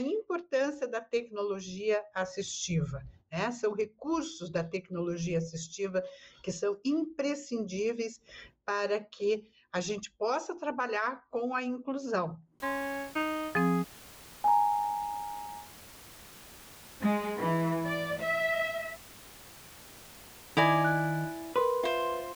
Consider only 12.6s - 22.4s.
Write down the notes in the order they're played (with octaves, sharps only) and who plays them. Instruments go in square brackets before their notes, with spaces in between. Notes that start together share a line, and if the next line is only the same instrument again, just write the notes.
[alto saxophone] C#4 [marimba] C6
[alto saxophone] D#4
[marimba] F3 C4 [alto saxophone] G#4
[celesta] G#5 A#5
[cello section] G#3
E3
D5
E5
[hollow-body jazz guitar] D#3 [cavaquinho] E4 D5 G#5 [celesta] D6 A#6 F7
[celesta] F#6
[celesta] A#4 C6 [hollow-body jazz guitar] B4
[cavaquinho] F4 C5 [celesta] E5